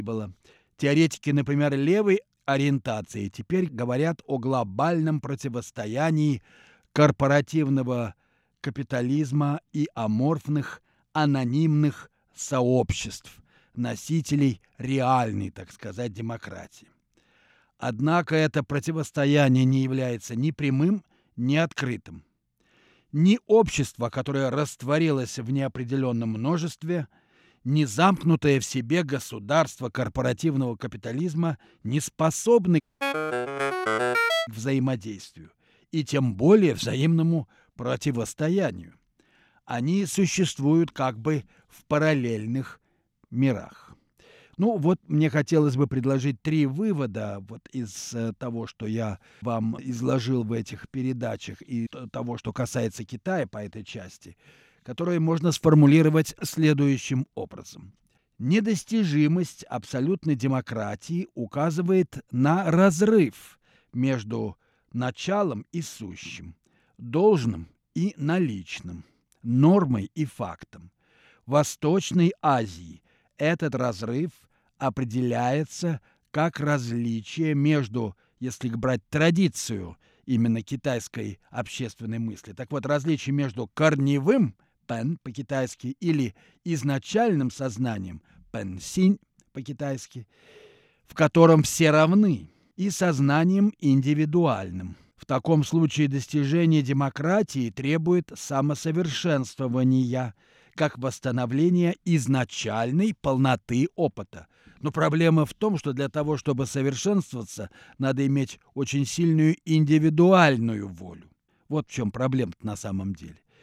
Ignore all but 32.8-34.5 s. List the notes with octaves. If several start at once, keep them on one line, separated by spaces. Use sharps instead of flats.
C#4
D#3
B2
C#3
C#3
F#4
A2
B2
A#4
E5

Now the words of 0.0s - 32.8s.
было, теоретики, например, левой ориентации теперь говорят о глобальном противостоянии корпоративного капитализма и аморфных анонимных сообществ, носителей реальной, так сказать, демократии. Однако это противостояние не является ни прямым, ни открытым. Ни общество, которое растворилось в неопределенном множестве– не замкнутое в себе государство корпоративного капитализма не способны